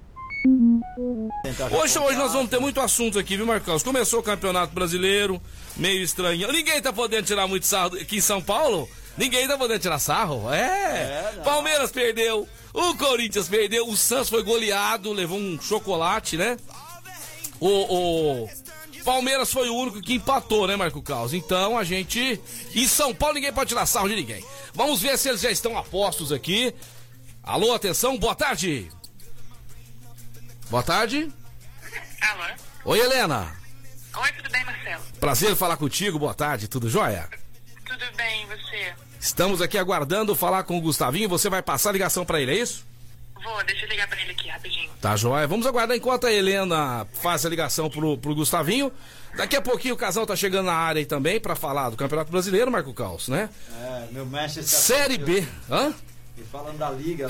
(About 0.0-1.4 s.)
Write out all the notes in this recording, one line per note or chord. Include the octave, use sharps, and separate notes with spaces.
C6
C#7
C4
A#3
F#5
B3
A3
G#5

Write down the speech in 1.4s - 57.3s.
tentar Hoje, contar. hoje nós vamos ter muito assunto aqui, viu, Marcos? Começou o Campeonato Brasileiro, meio estranho. Ninguém tá podendo tirar muito sarro aqui em São Paulo. Ninguém tá podendo tirar sarro. É. É. Palmeiras perdeu. O Corinthians perdeu. O Santos foi goleado, levou um chocolate, né? O, o Palmeiras foi o único que empatou, né, Marco Caos? Então a gente. Em São Paulo ninguém pode tirar sarro de ninguém. Vamos ver se eles já estão a postos aqui. Alô, atenção, boa tarde. Boa tarde. Alô? Oi, Helena. Oi, tudo bem, Marcelo? Prazer falar contigo, boa tarde, tudo jóia? Tudo bem, e você? Estamos aqui aguardando falar com o Gustavinho. Você vai passar a ligação pra ele, é isso? Vou, deixa eu ligar pra ele aqui rapidinho. Tá jóia. Vamos aguardar enquanto a Helena faz a ligação pro, pro Gustavinho. Daqui a pouquinho o casal tá chegando na área aí também pra falar do Campeonato Brasileiro, Marco Caos, né? É, meu Manchester. Série B. Hã? E falando da liga.